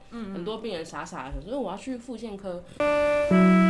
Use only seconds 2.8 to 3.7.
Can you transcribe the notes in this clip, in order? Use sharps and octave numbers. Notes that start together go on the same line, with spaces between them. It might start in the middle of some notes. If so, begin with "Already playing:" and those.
Already playing: D4
F#3 E4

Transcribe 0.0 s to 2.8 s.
很多病人傻傻的说我要去复健科，